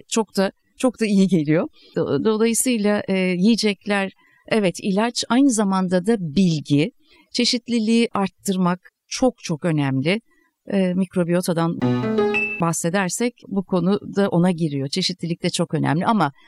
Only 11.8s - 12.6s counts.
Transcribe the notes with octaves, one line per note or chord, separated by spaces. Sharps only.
B2
A3
G#4
E7